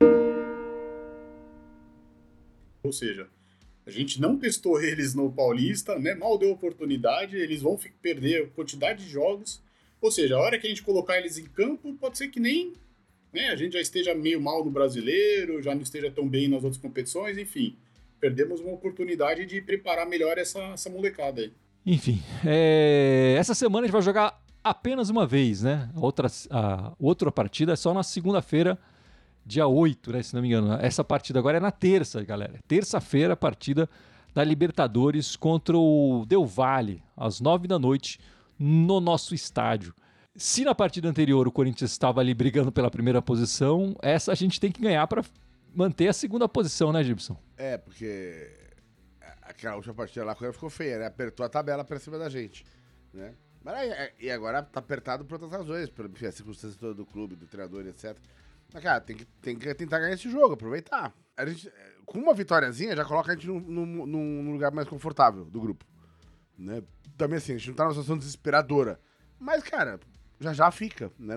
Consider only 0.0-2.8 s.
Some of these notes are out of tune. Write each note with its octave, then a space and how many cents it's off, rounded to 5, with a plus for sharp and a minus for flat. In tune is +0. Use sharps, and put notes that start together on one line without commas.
A#3 +15 D#4 -45